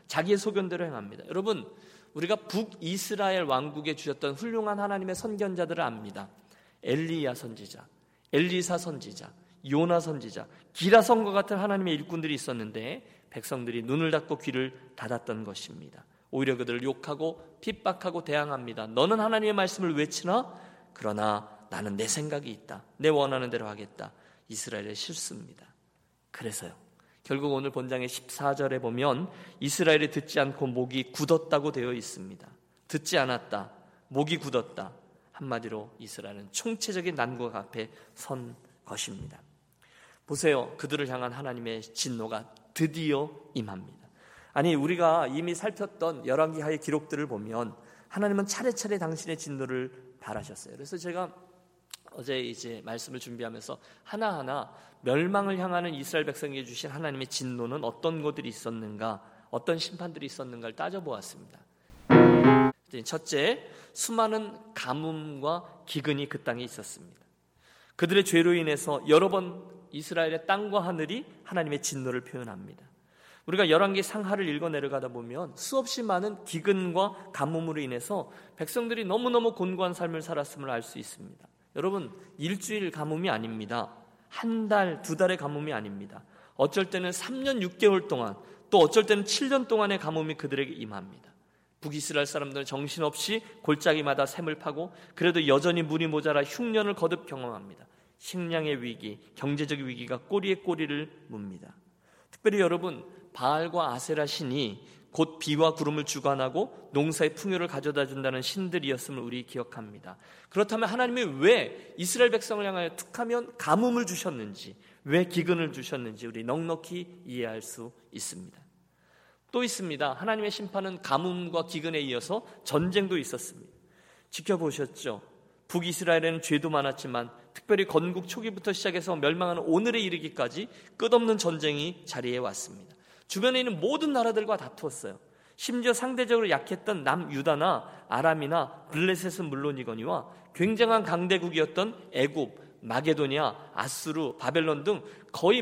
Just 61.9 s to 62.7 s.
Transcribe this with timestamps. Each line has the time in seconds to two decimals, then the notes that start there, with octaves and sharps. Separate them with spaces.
62.10 F2 B2 D#3 F3
62.44 C3 G#4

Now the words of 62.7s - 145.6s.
첫째, 수많은 가뭄과 기근이 그 땅에 있었습니다. 그들의 죄로 인해서 여러 번 이스라엘의 땅과 하늘이 하나님의 진노를 표현합니다. 우리가 열왕기 상하를 읽어 내려가다 보면 수없이 많은 기근과 가뭄으로 인해서 백성들이 너무너무 곤고한 삶을 살았음을 알 수 있습니다. 여러분, 일주일 가뭄이 아닙니다. 한 달, 두 달의 가뭄이 아닙니다. 어쩔 때는 3년 6개월 동안, 또 어쩔 때는 7년 동안의 가뭄이 그들에게 임합니다. 북이스라엘 사람들은 정신없이 골짜기마다 샘을 파고 그래도 여전히 물이 모자라 흉년을 거듭 경험합니다. 식량의 위기, 경제적 위기가 꼬리에 꼬리를 묻니다. 특별히 여러분, 바알과 아세라 신이 곧 비와 구름을 주관하고 농사의 풍요를 가져다 준다는 신들이었음을 우리 기억합니다. 그렇다면 하나님이 왜 이스라엘 백성을 향하여 툭하면 가뭄을 주셨는지, 왜 기근을 주셨는지 우리 넉넉히 이해할 수 있습니다. 또 있습니다. 하나님의 심판은 가뭄과 기근에 이어서 전쟁도 있었습니다. 지켜보셨죠? 북이스라엘에는 죄도 많았지만 특별히 건국 초기부터 시작해서 멸망하는 오늘에 이르기까지 끝없는 전쟁이 자리에 왔습니다. 주변에 있는 모든 나라들과 다투었어요. 심지어 상대적으로 약했던 남유다나 아람이나 블레셋은 물론이거니와 굉장한 강대국이었던 애굽, 마게도니아, 아수르, 바벨론 등 거의